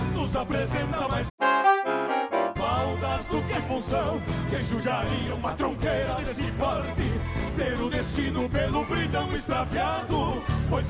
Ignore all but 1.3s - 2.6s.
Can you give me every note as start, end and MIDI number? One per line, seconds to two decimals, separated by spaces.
1.41 1.58 56
1.41 1.58 61
1.41 1.58 64
1.41 1.58 66
1.41 1.58 72
1.64 1.77 67
1.85 2.06 49
1.85 2.06 56
1.85 2.06 60
1.85 2.06 64
1.85 2.06 65
1.85 2.06 68
2.08 2.22 60
2.08 2.22 61
2.08 2.22 63
2.08 2.22 67
2.08 2.22 70
2.31 2.46 43
2.31 2.46 55
2.31 2.46 58
2.31 2.46 61
2.31 2.46 64
2.31 2.46 65